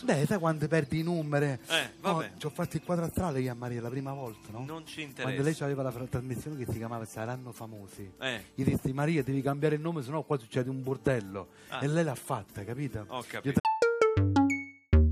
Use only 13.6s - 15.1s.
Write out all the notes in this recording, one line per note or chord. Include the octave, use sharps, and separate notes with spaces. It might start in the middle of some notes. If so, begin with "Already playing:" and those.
A5
A#4
A4
G2
C#4
C#7
D#2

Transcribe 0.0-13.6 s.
Beh, sai quando perdi i numeri? Eh, vabbè. No, ci ho fatto il quadro astrale io a Maria la prima volta, no? Non ci interessa. Quando lei aveva la trasmissione che si chiamava Saranno famosi. Eh. Gli dissi Maria devi cambiare il nome, sennò qua succede un bordello. Ah. E lei l'ha fatta, capito? Ho capito.